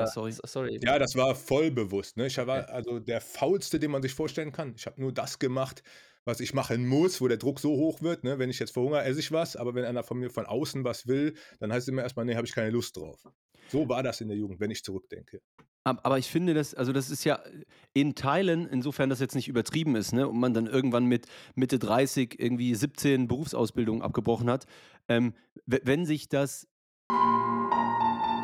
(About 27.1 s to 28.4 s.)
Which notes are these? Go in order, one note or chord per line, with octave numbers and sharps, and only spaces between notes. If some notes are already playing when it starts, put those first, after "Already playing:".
Already playing: A#2 G3 B5 C6
A#5
A5
A5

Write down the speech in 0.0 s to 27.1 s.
Ja, sorry. Sorry. ja, das war voll bewusst. Ne? Ich war also der faulste, den man sich vorstellen kann. Ich habe nur das gemacht, was ich machen muss, wo der Druck so hoch wird. Ne? Wenn ich jetzt verhungere, esse ich was, aber wenn einer von mir von außen was will, dann heißt es immer erstmal, nee, habe ich keine Lust drauf. So war das in der Jugend, wenn ich zurückdenke. Ab- Aber ich finde das, also das ist ja in Teilen, insofern das jetzt nicht übertrieben ist, ne, und man dann irgendwann mit Mitte 30 irgendwie 17 Berufsausbildungen abgebrochen hat, ähm, wenn sich das